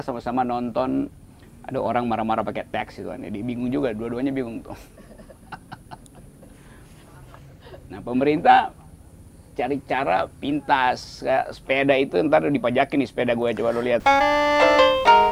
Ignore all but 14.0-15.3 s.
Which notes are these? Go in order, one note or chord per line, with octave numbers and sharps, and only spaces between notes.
C#4 G#5
D4
D#3 C5 E5
C5
G#3 A3 F#4 A#4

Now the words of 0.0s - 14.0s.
sama-sama nonton ada orang marah-marah pakai teks itu kan. Jadi bingung juga, dua-duanya bingung tuh. nah pemerintah cari cara pintas kayak sepeda itu ntar dipajakin nih sepeda gue coba lu lihat